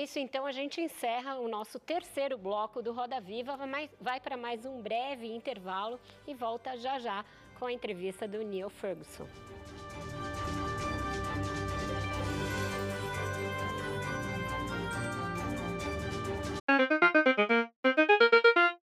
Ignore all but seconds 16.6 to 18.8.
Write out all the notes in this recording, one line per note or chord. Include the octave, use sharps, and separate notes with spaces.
C#4
C4
D#4
F4
D#4
C4
G#3
A#3
C4
D#4
G#4
A#4
A#4
A#4
F4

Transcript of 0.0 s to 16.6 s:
isso, então, a gente encerra o nosso terceiro bloco do Roda Viva, vai para mais um breve intervalo e volta já já com a entrevista do Neil Ferguson.